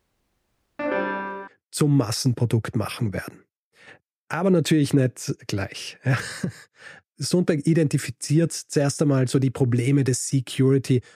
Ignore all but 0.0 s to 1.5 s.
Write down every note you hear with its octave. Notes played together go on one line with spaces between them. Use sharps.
D4
C4
G3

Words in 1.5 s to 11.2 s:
zum Massenprodukt machen werden. Aber natürlich nicht gleich. Sundberg identifiziert zuerst einmal so die Probleme des Security